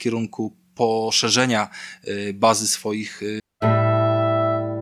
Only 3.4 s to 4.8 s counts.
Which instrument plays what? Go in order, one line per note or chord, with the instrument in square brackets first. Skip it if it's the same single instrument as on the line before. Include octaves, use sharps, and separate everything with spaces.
[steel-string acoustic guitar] A2 G3 [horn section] E5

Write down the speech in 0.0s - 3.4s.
kierunku poszerzenia bazy swoich